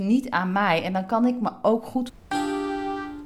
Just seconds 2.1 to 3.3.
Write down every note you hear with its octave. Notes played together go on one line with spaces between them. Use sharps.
D4 F4 G4 G#4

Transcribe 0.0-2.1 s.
niet aan mij. En dan kan ik me ook goed